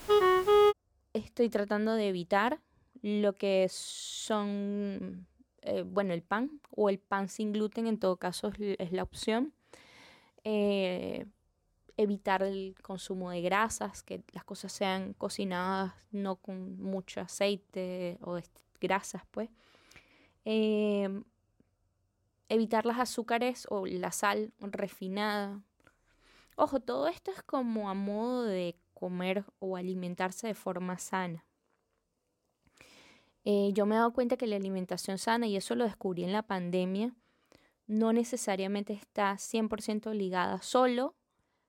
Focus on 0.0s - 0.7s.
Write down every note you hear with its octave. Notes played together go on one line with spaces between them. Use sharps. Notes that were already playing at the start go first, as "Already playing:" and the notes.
G#4
F#4
G#4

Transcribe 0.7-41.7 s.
estoy tratando de evitar lo que son eh, bueno, el pan o el pan sin gluten en todo caso es, la opción. Eh, evitar el consumo de grasas, que las cosas sean cocinadas no con mucho aceite o grasas, pues. Eh, evitar las azúcares o la sal refinada. Ojo, todo esto es como a modo de comer o alimentarse de forma sana. Eh, yo me he dado cuenta que la alimentación sana, y eso lo descubrí en la pandemia, no necesariamente está 100% ligada solo